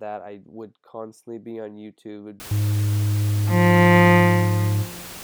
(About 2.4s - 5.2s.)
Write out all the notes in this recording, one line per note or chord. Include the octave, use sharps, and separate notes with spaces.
G#2
F3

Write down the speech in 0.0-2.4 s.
that. I would constantly be on YouTube. Would